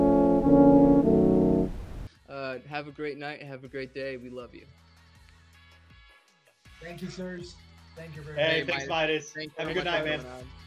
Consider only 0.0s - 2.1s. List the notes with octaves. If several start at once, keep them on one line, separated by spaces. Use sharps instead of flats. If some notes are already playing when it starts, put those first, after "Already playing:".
Already playing: F3 A3 C#4
D3 F3 A#3 C#4
F#2 D#3 F#3 A3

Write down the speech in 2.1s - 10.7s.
Uh, have a great night. Have a great day. We love you. thank you, sirs. Thank you very hey Hey, thanks Midas. midas Thanks have a good night man on.